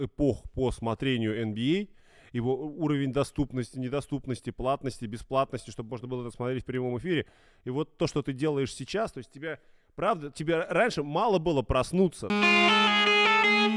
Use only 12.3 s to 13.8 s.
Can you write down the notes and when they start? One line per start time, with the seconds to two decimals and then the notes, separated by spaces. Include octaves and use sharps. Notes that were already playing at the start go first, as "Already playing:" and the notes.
Already playing: G#3
12.43 F4
12.68 A4
12.87 G#4
13.07 G#4
13.25 A4
13.44 A3 G#4